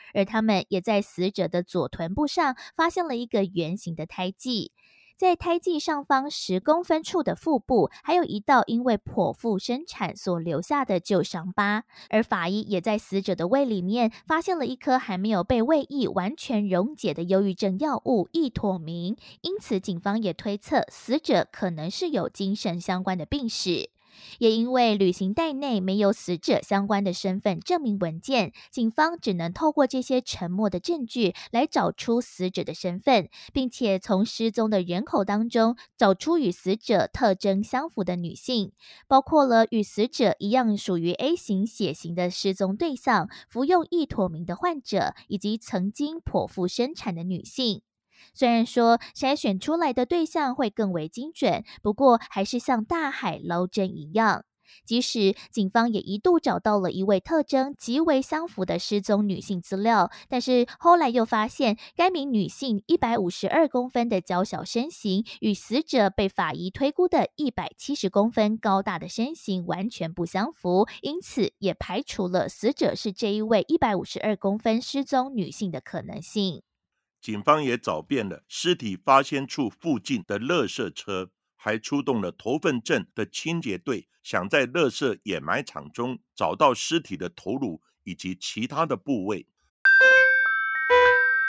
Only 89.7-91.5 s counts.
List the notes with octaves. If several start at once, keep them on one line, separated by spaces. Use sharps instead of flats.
G6
C5
C#7
E6
A#6
B4
G6